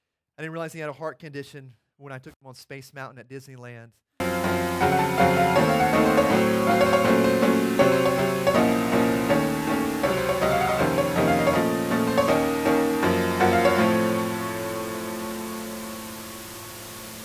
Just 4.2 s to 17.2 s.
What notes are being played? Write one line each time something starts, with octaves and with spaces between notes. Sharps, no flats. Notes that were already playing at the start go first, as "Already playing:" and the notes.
Already playing: F#2 F3 C4 F5
F#2 F3 C4
F2 C#3 F#3 C4 F#5
F#5
A5
F2 C#3 F#3 C4 F5
F5
D#2 D#3 A3 C4 C#5
F5
F#5
D#2 D#3 A3 C4 D#5
C5
C#5
A2 F#3 C4
A2 F#3 C4 F5
C#5
C5
C#5
A#2 F#3 A3 C#4 C5
C5
A#2 F#3 A3 C#4
C3 F#3 C4 C#5
C5
C#5
C3 F#3 C4
C#5
C2 A#2 F3 A#3 C#4 D#5
C2 A#2 F3 A#3 C#4
D#2 D#3 A3 C#4 C#5
D#2 D#3 A3 C#4
C#2 C3 F#3 C#5
C5
C#5
C#2 C3 F#3 D#5
F5
F#5
D#5
F2 C3 D#3 A#3 C#4 C5
C#5
F2 C3 D#3 A#3 C#4 D#5
F5
D#5
C#5
A#2 F3 A3 C#4 D#5
A#2 F3 A3 C#4
C5
C#5
D#2 D#3 A#3 C#4 D#5
D#2 D#3 A#3 C#4
F#2 F3 A#3
F#2 F3 A#3 F#5
F5
C#5
A2 F3 A3 C4